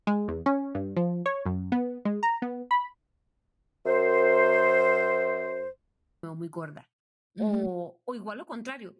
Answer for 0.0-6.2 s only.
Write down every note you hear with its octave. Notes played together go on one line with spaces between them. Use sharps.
G#3
E2
C#4
G2
F3
C#5
F#2
B3
G#3
A#5
B3
B5
F#2 C5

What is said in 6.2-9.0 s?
veo muy gorda o, o, igual lo contrario,